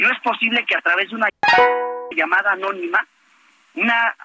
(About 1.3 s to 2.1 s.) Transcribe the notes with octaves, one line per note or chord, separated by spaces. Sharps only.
B4 F#5 G#5 A#5